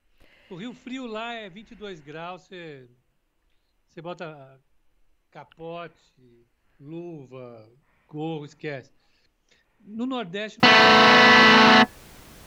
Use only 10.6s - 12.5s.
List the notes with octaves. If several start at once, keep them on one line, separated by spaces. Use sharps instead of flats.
A3 B3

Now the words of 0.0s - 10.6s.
O Rio Frio lá é 22 graus, você, você bota capote, luva, gorro, esquece. No Nordeste